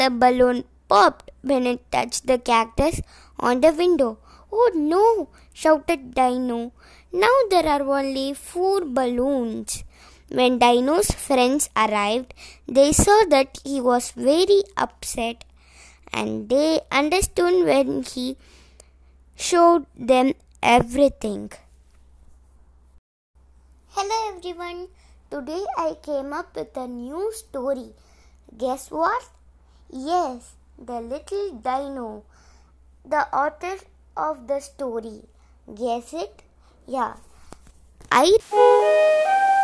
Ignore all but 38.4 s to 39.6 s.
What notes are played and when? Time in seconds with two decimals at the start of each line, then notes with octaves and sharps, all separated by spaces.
38.53 G#4 B4
38.83 D#5
39.28 G5